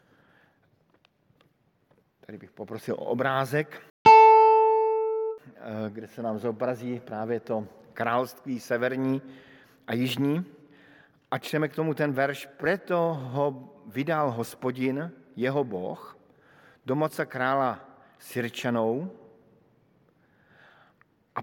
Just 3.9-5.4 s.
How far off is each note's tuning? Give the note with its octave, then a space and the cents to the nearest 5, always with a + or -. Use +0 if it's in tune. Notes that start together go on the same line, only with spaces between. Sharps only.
A4 +5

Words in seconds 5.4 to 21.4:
eh, kde se nám zobrazí právě to království severní a jižní. A čteme k tomu ten verš, preto ho vydal hospodin, jeho boh, do moce krála Sirčanou a